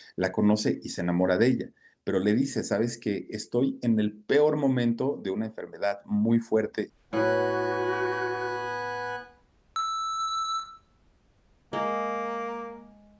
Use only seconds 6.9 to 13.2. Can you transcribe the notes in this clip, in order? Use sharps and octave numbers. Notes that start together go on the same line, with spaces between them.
A2 B3 F#4 B4 G#5 F#6
E6
G#3 A#3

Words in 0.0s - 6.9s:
la conoce y se enamora de ella, pero le dice, sabes que estoy en el peor momento de una enfermedad muy fuerte